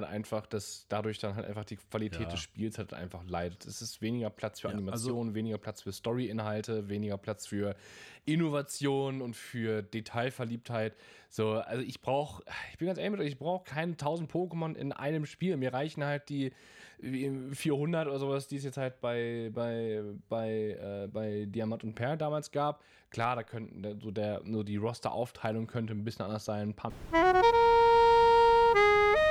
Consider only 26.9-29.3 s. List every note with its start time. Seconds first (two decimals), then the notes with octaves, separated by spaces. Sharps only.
27.13 E4
27.22 F#4
27.33 F#4
27.42 A#4
27.52 A#4
28.74 G#4
29.15 D#5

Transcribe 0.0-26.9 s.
einfach, dass dadurch dann halt einfach die Qualität Ja. des Spiels halt einfach leidet. Es ist weniger Platz für Ja, Animationen, weniger Platz für Story-Inhalte, weniger Platz für Innovation und für Detailverliebtheit. So, also ich brauche, ich bin ganz ehrlich mit euch, ich brauche keine 1000 Pokémon in einem Spiel. Mir reichen halt die wie 400 oder sowas, die es jetzt halt bei, bei, bei, äh, bei Diamant und Perl damals gab. Klar, da könnten so der, nur die Roster-Aufteilung könnte ein bisschen anders sein, ein paar